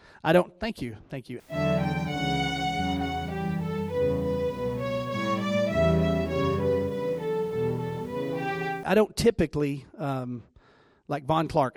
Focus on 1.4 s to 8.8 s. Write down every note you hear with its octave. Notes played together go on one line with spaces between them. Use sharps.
E2 D3 F#3 E5
G5
C#2 C#3 E3 F#5
E2 C#3 F#3
F#5
F#2 E3 G3 G4
A4
E2 C#3 G3 B4
B4
C#2 B2 F#3
C#5
A2 G3 C#5
D5
E2 C#3 E3 G3 E5
E5
F#2 C#3 G3 C#5
B4
E2 D3 F#3 B4
A4
E2 B2 G3 A4
A4
E2 C#3 E3 B4
G4